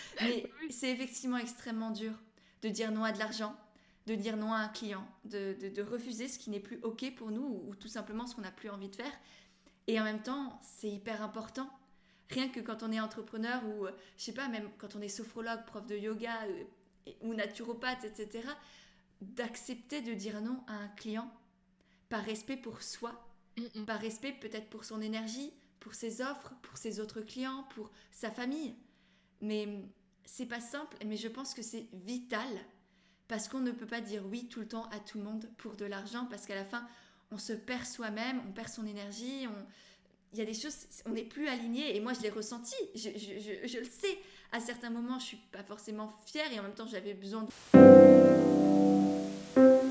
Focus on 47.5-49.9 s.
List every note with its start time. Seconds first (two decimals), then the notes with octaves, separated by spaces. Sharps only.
47.74 G2 E3 B3 C4
49.56 C4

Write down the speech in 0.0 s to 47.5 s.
mais c'est effectivement extrêmement dur de dire non à de l'argent, de dire non à un client, de, de, refuser ce qui n'est plus OK pour nous ou, ou tout simplement ce qu'on n'a plus envie de faire. Et en même temps, c'est hyper important. Rien que quand on est entrepreneur ou, euh, je sais pas, même quand on est sophrologue, prof de yoga euh, ou naturopathe, etc., d'accepter de dire non à un client par respect pour soi, par respect peut-être pour son énergie, pour ses offres, pour ses autres clients, pour sa famille. Mais c'est pas simple, mais je pense que c'est vital parce qu'on ne peut pas dire oui tout le temps à tout le monde pour de l'argent parce qu'à la fin, on se perd soi-même, on perd son énergie, on... il y a des choses, on n'est plus aligné. Et moi, je l'ai ressenti, je, le sais. À certains moments, je suis pas forcément fière et en même temps, j'avais besoin de